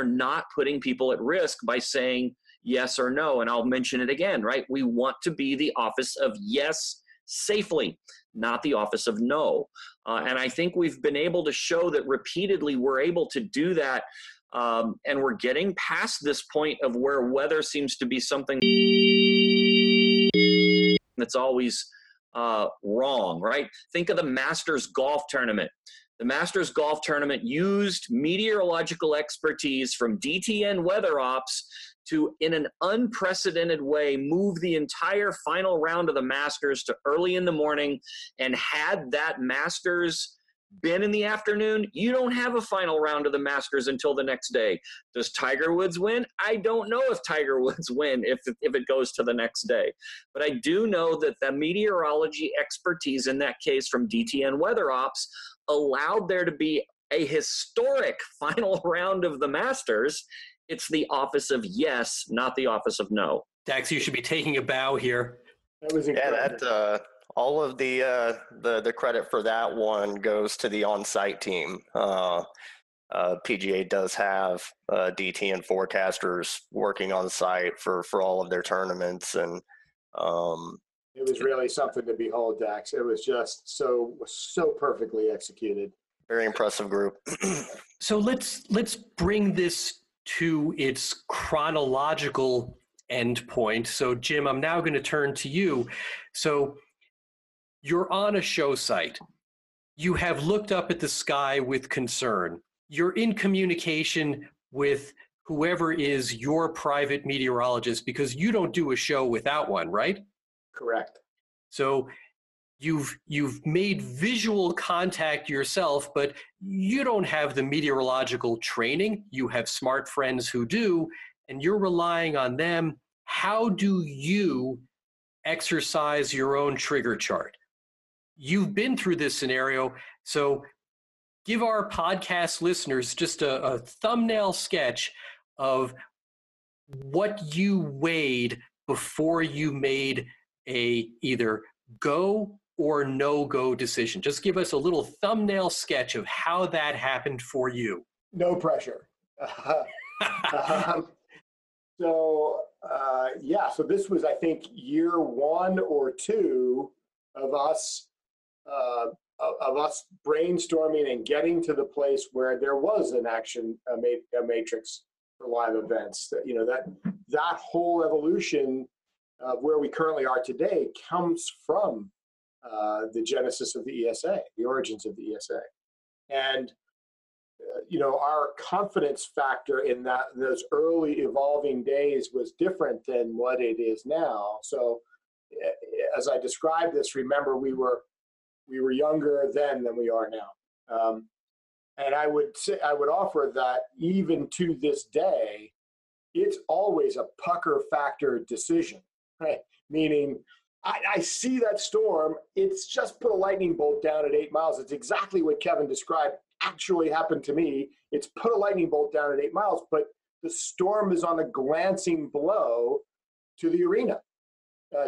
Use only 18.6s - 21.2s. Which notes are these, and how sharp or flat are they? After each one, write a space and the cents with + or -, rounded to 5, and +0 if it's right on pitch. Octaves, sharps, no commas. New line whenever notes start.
G3 -25 A#3 +0 G4 -5
F#3 -40 D#4 +0 G#4 +0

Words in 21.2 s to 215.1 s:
that's always uh, wrong, right? Think of the Masters Golf Tournament. The Masters Golf Tournament used meteorological expertise from DTN WeatherOps to, in an unprecedented way, move the entire final round of the Masters to early in the morning and had that Masters been in the afternoon, you don't have a final round of the Masters until the next day. Does Tiger Woods win? I don't know if Tiger Woods win if if it goes to the next day. But I do know that the meteorology expertise in that case from DTN WeatherOps allowed there to be a historic final round of the Masters. It's the office of yes, not the office of no. Dax, you should be taking a bow here. That was incredible. Yeah, that uh, all of the uh, the the credit for that one goes to the on-site team. Uh, uh, PGA does have uh, DTN forecasters working on site for for all of their tournaments, and um, it was really something to behold. Dax, it was just so so perfectly executed. Very impressive group. so let's let's bring this to its chronological end point. So, Jim, I'm now going to turn to you. So, you're on a show site. You have looked up at the sky with concern. You're in communication with whoever is your private meteorologist because you don't do a show without one, right? Correct. So you've you've made visual contact yourself but you don't have the meteorological training you have smart friends who do and you're relying on them how do you exercise your own trigger chart you've been through this scenario so give our podcast listeners just a, a thumbnail sketch of what you weighed before you made a either go or no go decision. Just give us a little thumbnail sketch of how that happened for you. No pressure. um, so, uh, yeah, so this was, I think, year one or two of us. Uh, of us brainstorming and getting to the place where there was an action a, ma- a matrix for live events that you know that that whole evolution of where we currently are today comes from uh, the genesis of the ESA, the origins of the ESA. And uh, you know, our confidence factor in that those early evolving days was different than what it is now. So, as I described this, remember we were we were younger then than we are now. Um, and I would say I would offer that even to this day, it's always a pucker factor decision, right? Meaning I, I, see that storm. It's just put a lightning bolt down at eight miles. It's exactly what Kevin described actually happened to me. It's put a lightning bolt down at eight miles, but the storm is on a glancing blow to the arena, uh,